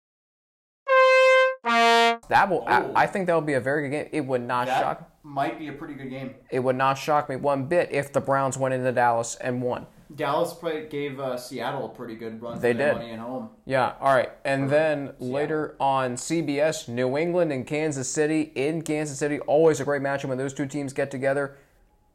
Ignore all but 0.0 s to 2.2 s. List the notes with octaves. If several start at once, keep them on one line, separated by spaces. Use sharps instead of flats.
C5
A#3